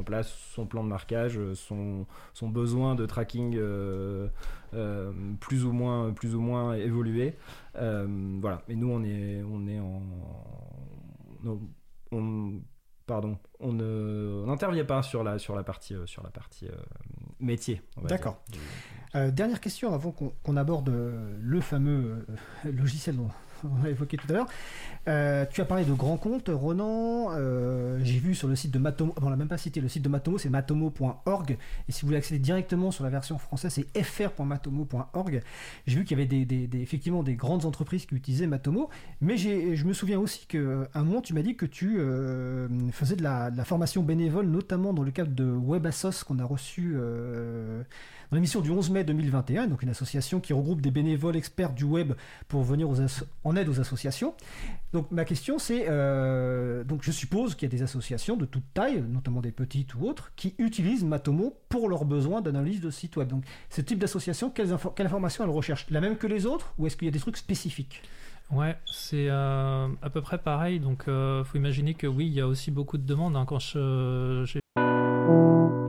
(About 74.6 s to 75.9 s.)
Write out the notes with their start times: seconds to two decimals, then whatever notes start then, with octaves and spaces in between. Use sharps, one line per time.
74.76 B2 D4 B4
75.27 E3